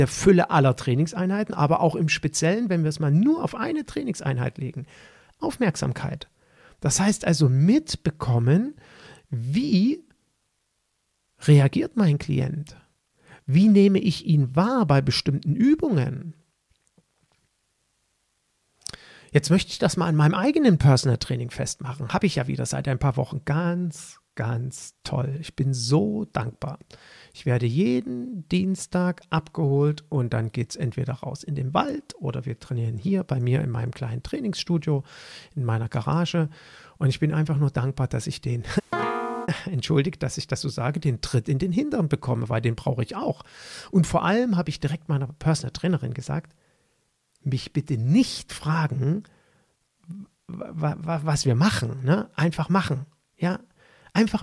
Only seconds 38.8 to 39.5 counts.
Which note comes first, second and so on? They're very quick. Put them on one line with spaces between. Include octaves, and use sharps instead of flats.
F4 G#4 B3 A#3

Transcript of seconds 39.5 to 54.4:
entschuldigt, dass ich das so sage, den Tritt in den Hintern bekomme, weil den brauche ich auch. Und vor allem habe ich direkt meiner Personal Trainerin gesagt, mich bitte nicht fragen, was wir machen. Ne? Einfach machen. Ja, einfach